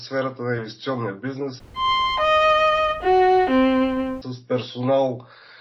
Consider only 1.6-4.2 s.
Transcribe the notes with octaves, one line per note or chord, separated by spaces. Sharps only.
C6
D#5
F#4
C4